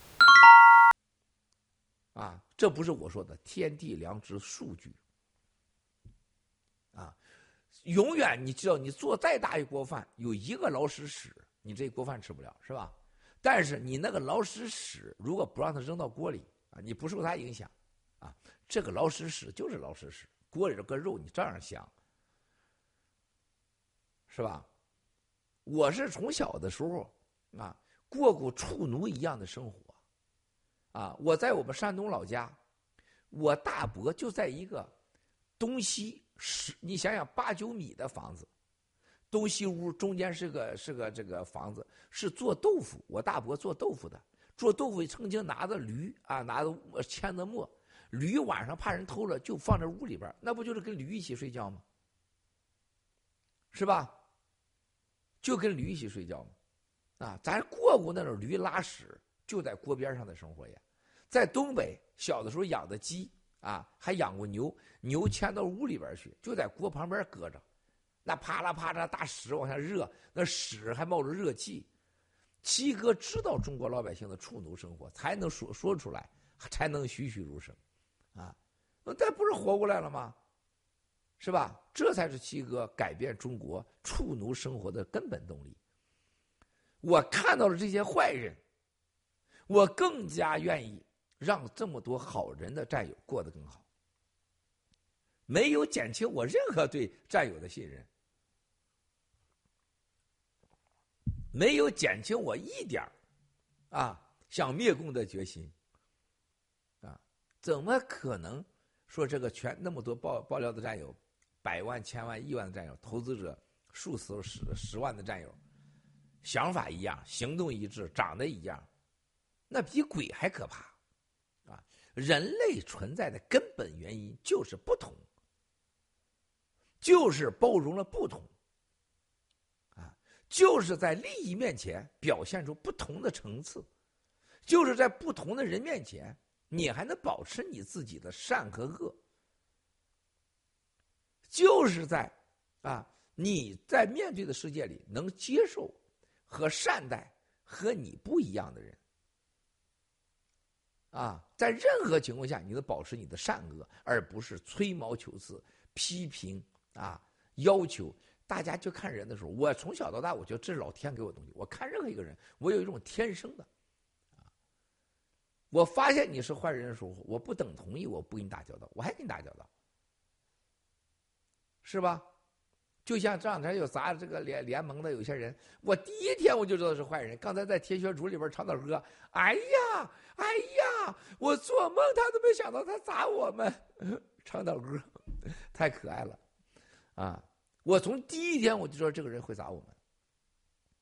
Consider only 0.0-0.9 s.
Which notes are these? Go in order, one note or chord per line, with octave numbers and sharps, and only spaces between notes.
F6
C#6
B6
A#5